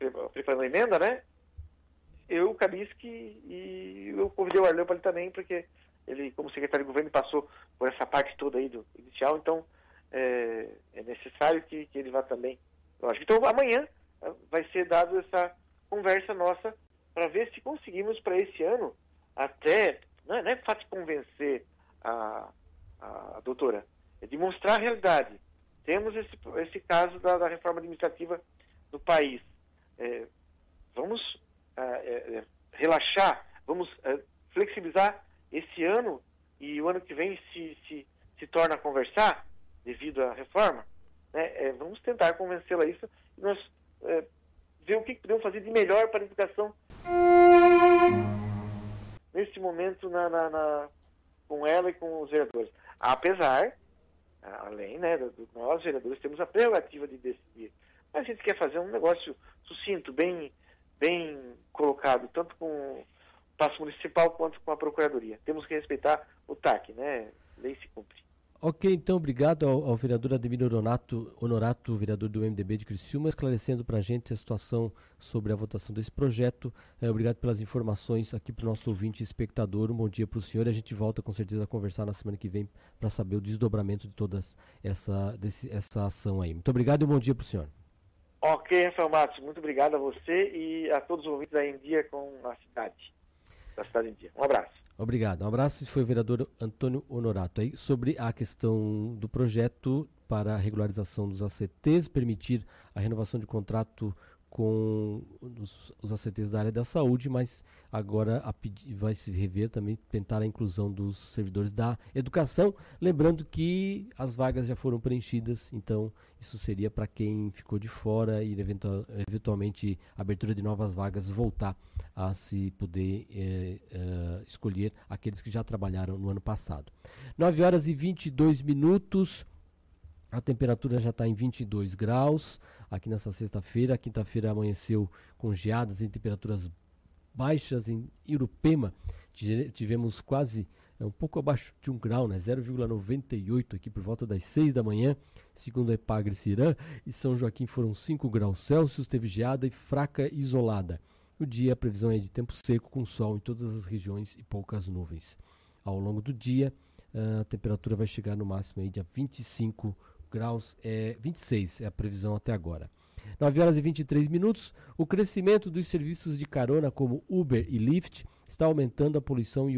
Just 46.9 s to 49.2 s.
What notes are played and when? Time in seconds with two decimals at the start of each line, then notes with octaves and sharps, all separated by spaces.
47.09 F4
48.12 G#2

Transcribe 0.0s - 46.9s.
preparando a emenda, né? Eu, o Kaminski e eu convidei o Arleu para ele também, porque ele, como secretário de governo, passou por essa parte toda aí do inicial, então é, é necessário que, que, ele vá também. Lógico. Então amanhã é, vai ser dado essa conversa nossa para ver se conseguimos para esse ano até, não é, não é fácil convencer a, a, doutora, é demonstrar a realidade. Temos esse, esse caso da, da reforma administrativa do país. É, vamos uh, relaxar, vamos uh, flexibilizar esse ano e o ano que vem se, se, se torna a conversar devido à reforma, né, vamos tentar convencê-la a isso e nós ver o que podemos fazer de melhor para a educação